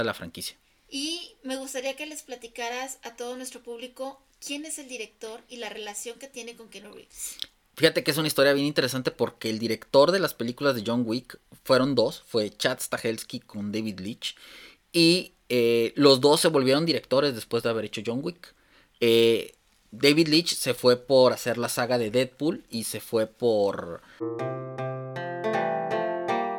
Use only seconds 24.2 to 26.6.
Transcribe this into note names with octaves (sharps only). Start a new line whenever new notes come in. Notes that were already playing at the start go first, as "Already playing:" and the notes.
Already playing: A#2 E4 A#4
C3
C3
F3
A3
E3 G3
F3 A3
G3 A#3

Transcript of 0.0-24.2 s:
de la franquicia. Y me gustaría que les platicaras a todo nuestro público quién es el director y la relación que tiene con Keanu Reeves. Fíjate que es una historia bien interesante porque el director de las películas de John Wick fueron dos, fue Chad Stahelski con David Leitch y eh, los dos se volvieron directores después de haber hecho John Wick. Eh, David Leitch se fue por hacer la saga de Deadpool y se fue por